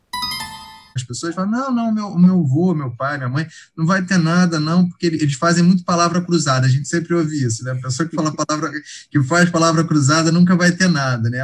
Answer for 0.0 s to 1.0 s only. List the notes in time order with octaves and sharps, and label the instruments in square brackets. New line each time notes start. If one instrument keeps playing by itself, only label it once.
[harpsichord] B5
D#6
C6
A5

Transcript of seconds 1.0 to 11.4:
as pessoas, fala: "Não, não, meu meu avô meu pai, minha mãe, não vai ter nada, não, porque eles fazem muito palavra cruzada, a gente sempre ouve isso, né? A pessoa que fala palavra, que faz palavra cruzada nunca vai ter nada, né?